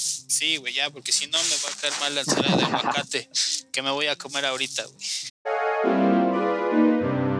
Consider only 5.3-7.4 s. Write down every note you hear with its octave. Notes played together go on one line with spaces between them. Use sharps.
A4 C#5 D#5 F5 F#5 G#5
G3 A#3 C4 E4 F4
F4 G#4 B4 D5 B5
A#3 D#4 B4
G2 C3 D4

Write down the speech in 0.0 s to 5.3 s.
Sí, güey, ya, porque si no me va a caer mal la ensalada de aguacate que me voy a comer ahorita, güey.